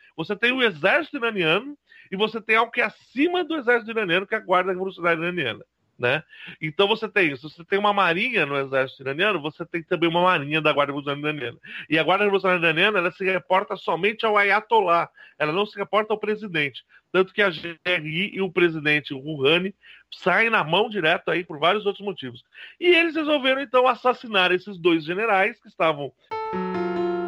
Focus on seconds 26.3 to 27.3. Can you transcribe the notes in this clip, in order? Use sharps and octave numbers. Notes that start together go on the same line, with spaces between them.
A4
F#3
F4
F4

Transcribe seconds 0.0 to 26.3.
Você tem o exército iraniano e você tem algo que é acima do exército iraniano, que é a Guarda Revolucionária Iraniana. Né? Então você tem isso. Você tem uma marinha no exército iraniano, você tem também uma marinha da Guarda Revolucionária Iraniana. E a Guarda Revolucionária Iraniana ela se reporta somente ao Ayatollah, ela não se reporta ao presidente. Tanto que a GRI e o presidente Rouhani saem na mão direto aí por vários outros motivos. E eles resolveram então assassinar esses dois generais que estavam